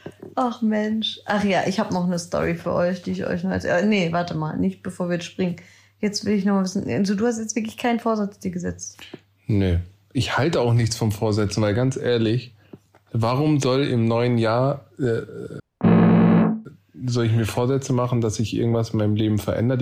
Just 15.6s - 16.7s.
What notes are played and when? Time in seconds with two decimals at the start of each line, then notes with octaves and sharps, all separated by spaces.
15.83 A1 A2 F3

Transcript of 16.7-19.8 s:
soll ich mir Vorsätze machen, dass sich irgendwas in meinem Leben verändert?